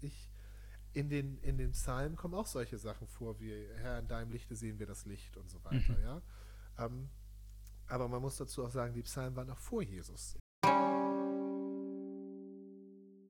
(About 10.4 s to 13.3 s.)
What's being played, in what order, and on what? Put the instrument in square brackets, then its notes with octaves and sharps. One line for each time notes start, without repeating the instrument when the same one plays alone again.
[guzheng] G3 C#4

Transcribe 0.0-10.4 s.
Ich, in den, in den Psalmen kommen auch solche Sachen vor, wie Herr, in deinem Lichte sehen wir das Licht und so weiter, mhm. ja. Ähm, Aber man muss dazu auch sagen, die Psalmen waren auch vor Jesus.